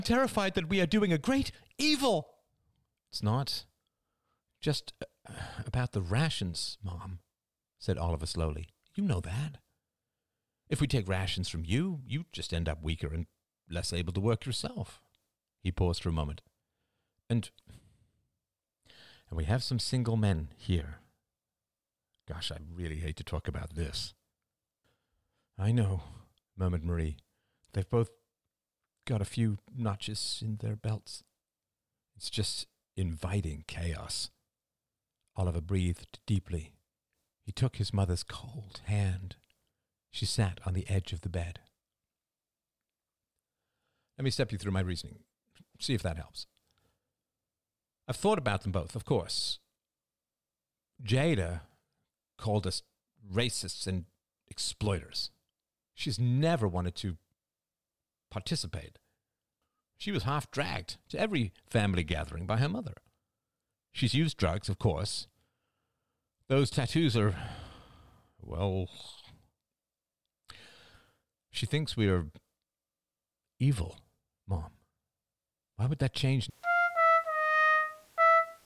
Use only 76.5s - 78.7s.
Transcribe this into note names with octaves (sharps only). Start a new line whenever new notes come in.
F5
E5
D#5
E5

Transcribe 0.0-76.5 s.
terrified that we are doing a great evil. It's not just uh, about the rations, Mom, said Oliver slowly. You know that. If we take rations from you, you just end up weaker and less able to work yourself. He paused for a moment. And and we have some single men here Gosh, I really hate to talk about this. I know, murmured Marie. They've both got a few notches in their belts. It's just inviting chaos. Oliver breathed deeply. He took his mother's cold hand. She sat on the edge of the bed. Let me step you through my reasoning. See if that helps. I've thought about them both, of course. Jada called us racists and exploiters. She's never wanted to participate. She was half dragged to every family gathering by her mother. She's used drugs, of course. Those tattoos are, well, she thinks we are evil, Mom. Why would that change